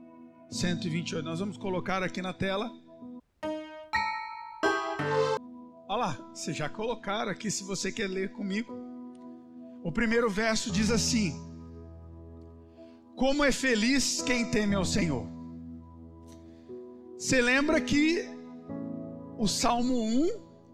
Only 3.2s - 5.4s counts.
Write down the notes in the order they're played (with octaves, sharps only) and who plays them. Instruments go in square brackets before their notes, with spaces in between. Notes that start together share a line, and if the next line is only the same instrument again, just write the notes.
[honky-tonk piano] D#4
[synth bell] A5 A#5 [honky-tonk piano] E6 A#6 C#7
[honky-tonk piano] E4 G4 G#4 [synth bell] C#6 D#6 G6
[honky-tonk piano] G1 D3 [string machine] A4 C5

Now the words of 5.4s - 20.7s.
Olha lá, vocês já colocaram aqui se você quer ler comigo. O primeiro verso diz assim: Como é feliz quem teme ao Senhor. Você lembra que o Salmo 1